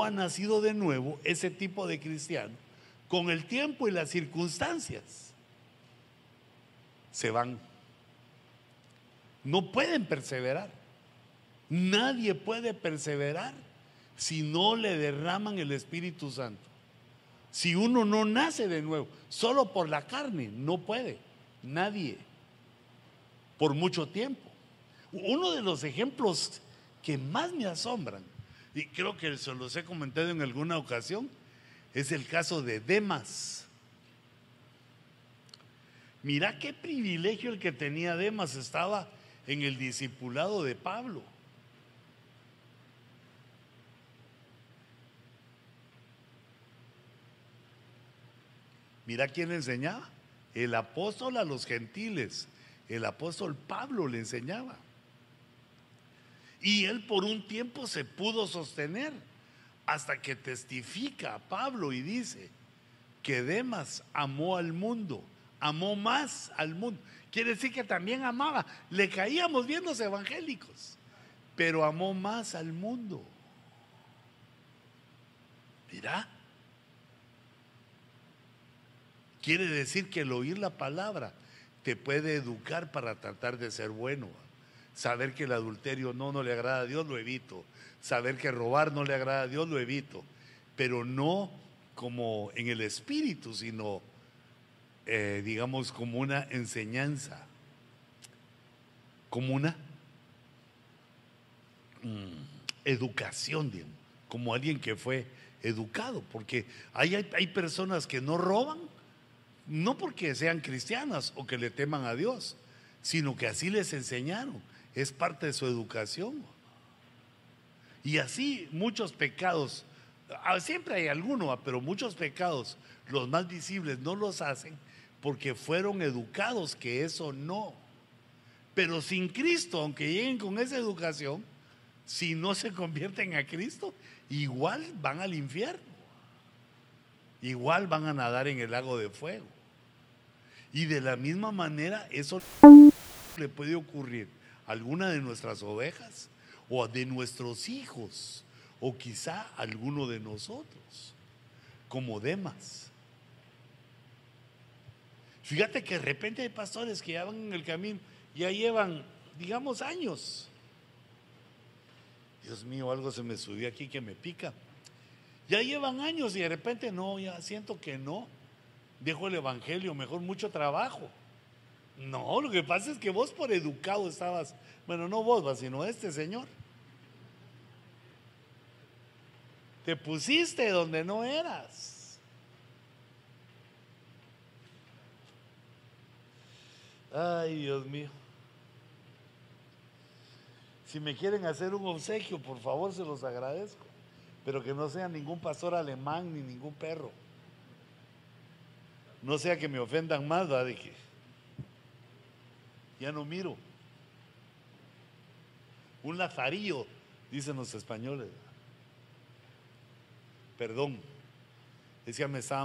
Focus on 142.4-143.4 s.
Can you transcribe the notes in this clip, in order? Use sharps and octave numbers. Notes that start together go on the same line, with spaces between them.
D4